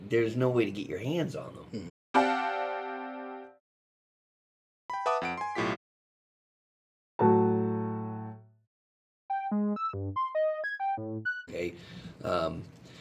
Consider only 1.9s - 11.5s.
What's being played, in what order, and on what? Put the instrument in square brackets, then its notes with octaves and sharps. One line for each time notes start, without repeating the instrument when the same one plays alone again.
[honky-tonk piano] C4 G4 D5 F5 F#5 A5
[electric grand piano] G5 B5
B4 E5 F#5 A5 D6 D#6
F2 F#5 D7
G#5 C6
B1 A2 F4 G4 B6
[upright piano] A2 F#3 F#4 A5
[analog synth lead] G5
G#3
E6
G2
C6
D#5
G#6
G5
A2
F#6